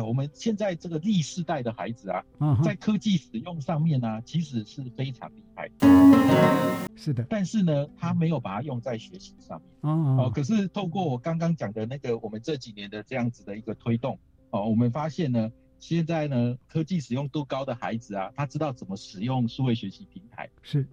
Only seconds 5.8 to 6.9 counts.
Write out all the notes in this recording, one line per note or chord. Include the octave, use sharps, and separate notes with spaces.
F#2 C#4
C4
D#3 F#3
C4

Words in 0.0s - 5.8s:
我们现在这个 Z 世代的孩子啊 在科技使用上面呢、其实是非常厉害。